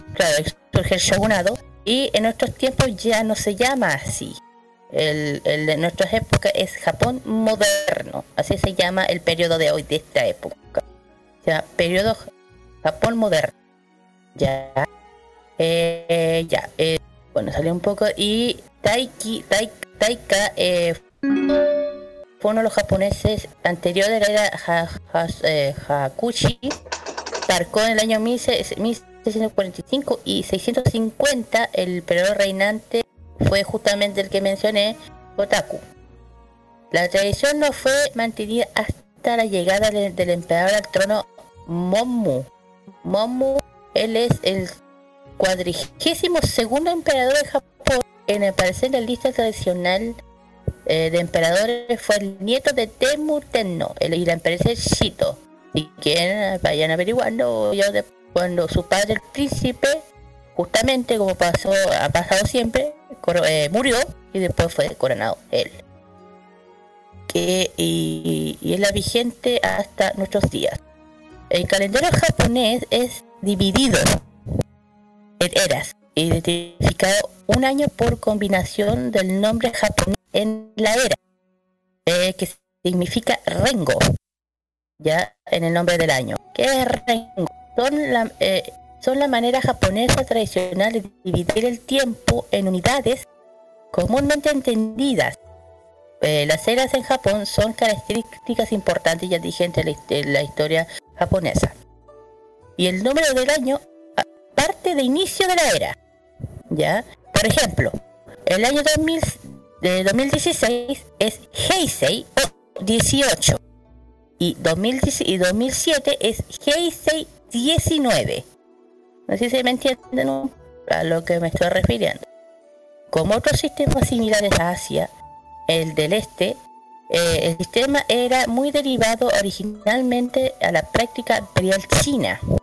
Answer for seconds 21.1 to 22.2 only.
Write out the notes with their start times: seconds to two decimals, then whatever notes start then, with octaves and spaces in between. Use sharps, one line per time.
21.23 C#4
21.30 G#3
21.36 F#4
21.43 C#4
21.49 D5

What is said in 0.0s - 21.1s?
claro surge el shogunado y en nuestros tiempos ya no se llama así. El, el de nuestras épocas es Japón moderno así se llama el periodo de hoy de esta época. O sea periodo Japón moderno. Ya. Eh, ya eh, bueno salió un poco y Taiki Tai- Taika eh,